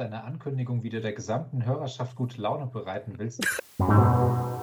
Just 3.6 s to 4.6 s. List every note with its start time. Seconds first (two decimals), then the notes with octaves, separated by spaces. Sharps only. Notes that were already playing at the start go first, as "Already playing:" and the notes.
3.79 F#2
3.88 G#2
3.97 B2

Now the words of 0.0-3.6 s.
deiner Ankündigung, wie du der gesamten Hörerschaft gute Laune bereiten willst,